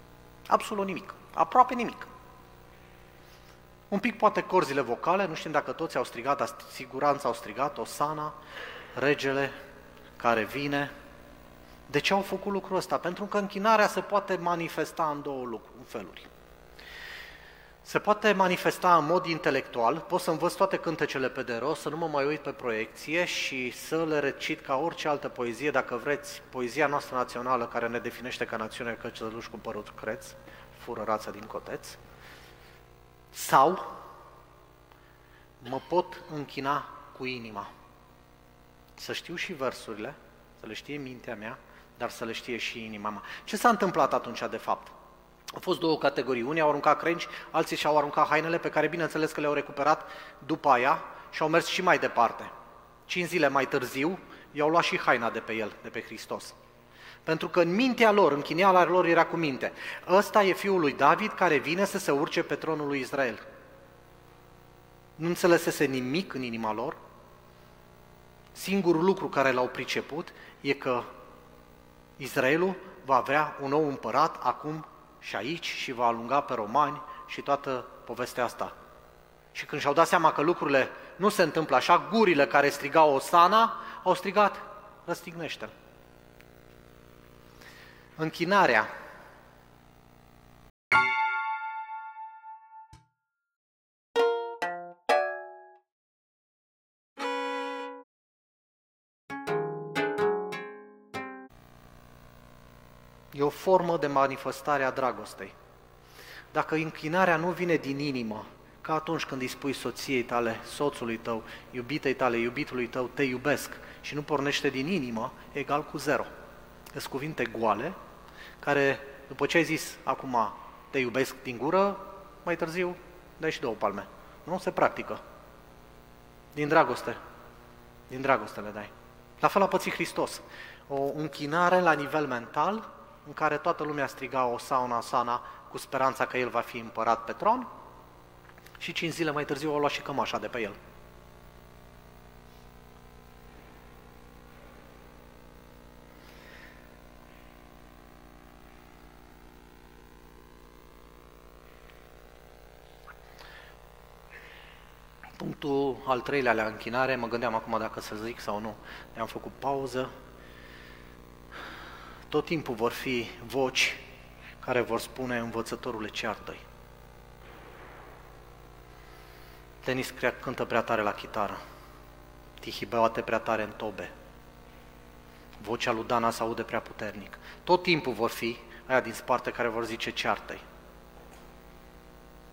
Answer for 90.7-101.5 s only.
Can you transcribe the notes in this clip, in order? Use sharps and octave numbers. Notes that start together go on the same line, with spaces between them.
A5 C#6 F6 C7 C#7
F4 A#4
F3
F#4 D5 E5 G#5
C#4 B4
C#4
D#3 F3 G3 G#3
D4 E4 G#4 A4 B4 C5
F#3 G#3
C4 C#5
G3 C4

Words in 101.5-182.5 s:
e o formă de manifestare a dragostei. Dacă închinarea nu vine din inimă, ca atunci când îi spui soției tale, soțului tău, iubitei tale, iubitului tău, te iubesc și nu pornește din inimă, egal cu zero. Sunt cuvinte goale, care după ce ai zis acum te iubesc din gură, mai târziu dai și două palme. Nu se practică. Din dragoste. Din dragoste le dai. La fel a pățit Hristos. O închinare la nivel mental, în care toată lumea striga o sauna sana cu speranța că el va fi împărat pe tron și cinci zile mai târziu o lua și cămașa de pe el. Punctul al treilea la închinare, mă gândeam acum dacă să zic sau nu. Ne-am făcut pauză. Tot timpul vor fi voci care vor spune învățătorule ceartă-i. Denis crea, cântă prea tare la chitară. Tihi bate prea tare în tobe. Vocea lui Dana se aude prea puternic. Tot timpul vor fi aia din spate care vor zice ceartă-i.